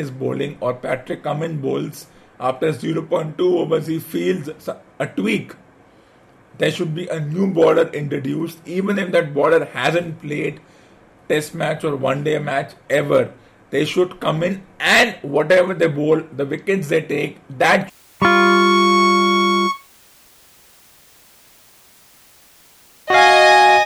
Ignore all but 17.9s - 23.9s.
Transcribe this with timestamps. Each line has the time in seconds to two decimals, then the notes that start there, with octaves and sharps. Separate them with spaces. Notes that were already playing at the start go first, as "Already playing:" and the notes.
18.22 G3 F4 C#6
23.10 F#4 D#5 F5 G#5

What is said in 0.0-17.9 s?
is bowling or Patrick Cummins bowls after 0.2 overs, he feels a tweak. There should be a new bowler introduced, even if that bowler hasn't played test match or one day match ever they should come in and whatever they bowl, the wickets they take, that